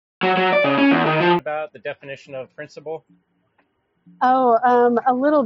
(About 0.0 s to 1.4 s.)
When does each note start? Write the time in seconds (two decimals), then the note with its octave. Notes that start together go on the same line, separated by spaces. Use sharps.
0.23 F#3
0.37 F#3
0.52 D5
0.64 C#3
0.78 C#4
0.91 E2
1.06 D#3
1.20 F3